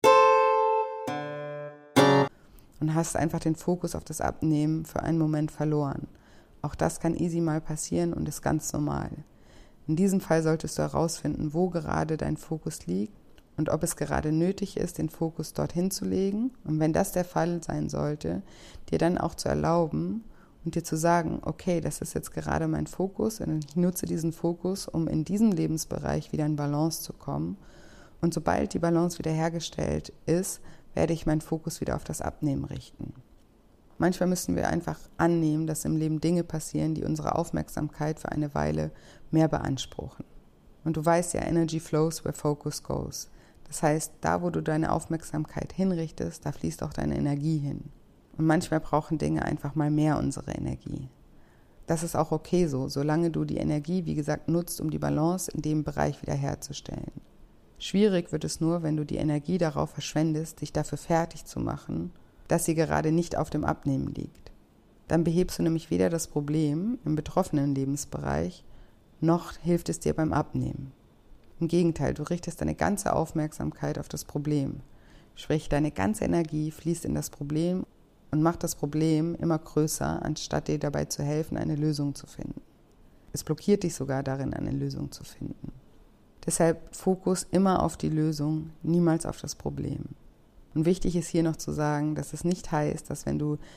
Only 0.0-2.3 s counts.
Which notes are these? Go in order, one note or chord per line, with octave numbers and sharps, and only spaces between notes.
A4 C5
D3
C#3 F#3 D4 D5 A#5